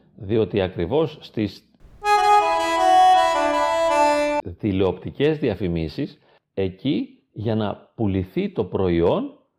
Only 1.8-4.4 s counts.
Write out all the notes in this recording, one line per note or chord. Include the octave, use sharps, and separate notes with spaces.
G#4
F#4
G#4
E4
E4
F#4
E4
D4
E4
D4